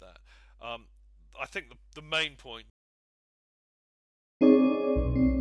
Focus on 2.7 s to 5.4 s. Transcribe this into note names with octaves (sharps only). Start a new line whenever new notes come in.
C4 D#4 G#4 C#5 D5
B1
C4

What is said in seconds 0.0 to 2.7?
that. Um, I think the, the main point